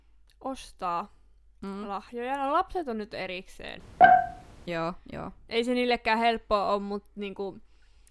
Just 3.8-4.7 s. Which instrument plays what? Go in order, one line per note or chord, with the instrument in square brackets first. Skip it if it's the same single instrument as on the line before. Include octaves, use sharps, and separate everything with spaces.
[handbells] F5 F#5 G6